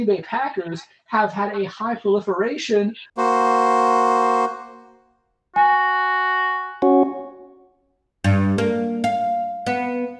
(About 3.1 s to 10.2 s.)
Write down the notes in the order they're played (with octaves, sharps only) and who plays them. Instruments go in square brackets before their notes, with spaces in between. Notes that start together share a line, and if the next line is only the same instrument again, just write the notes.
[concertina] A#3 F#4 C5
[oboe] F#4 [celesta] G#5
[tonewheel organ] C#4 F#4
[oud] G2
A#3
F5
B3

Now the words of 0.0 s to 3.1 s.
Bay Packers have had a high proliferation